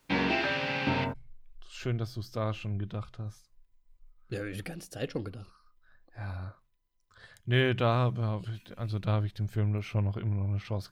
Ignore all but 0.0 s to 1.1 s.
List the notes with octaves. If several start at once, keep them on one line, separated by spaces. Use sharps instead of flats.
C#2 F#2 F#3 A#3
C#3 C4 E4 F4 G5
D5 G6
F#1 F#2 C3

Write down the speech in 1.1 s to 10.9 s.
schön, dass du es da schon gedacht hast. Ja, ich die ganze Zeit schon gedacht. Ja. Nee, da habe ich, also da habe ich dem Film schon noch immer noch eine Chance